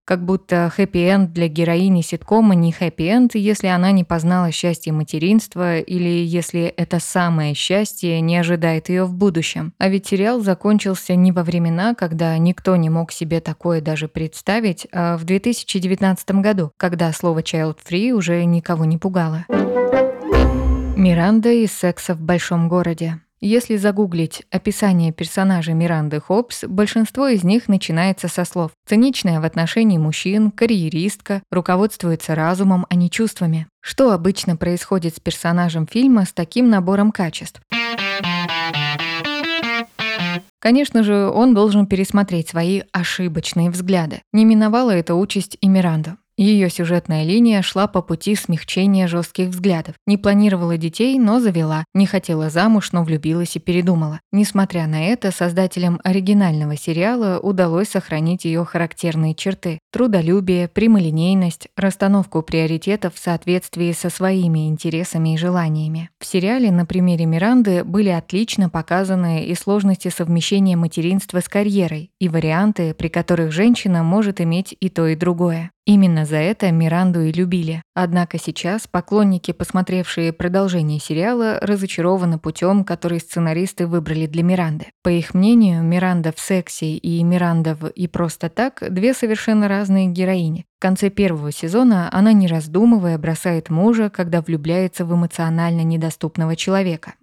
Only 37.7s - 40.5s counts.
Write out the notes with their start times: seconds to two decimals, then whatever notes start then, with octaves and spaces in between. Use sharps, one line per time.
37.73 A#3
37.99 G3
38.24 F3
38.49 E3
38.75 D3
39.00 E3
39.25 D4
39.44 E4
39.63 A#3
40.01 A3
40.20 F3